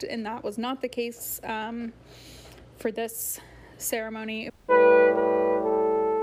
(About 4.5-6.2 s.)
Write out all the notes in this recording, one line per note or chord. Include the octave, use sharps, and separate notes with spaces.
A2 G3 B4
B4
A4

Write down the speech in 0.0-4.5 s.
and that was not the case um, for this ceremony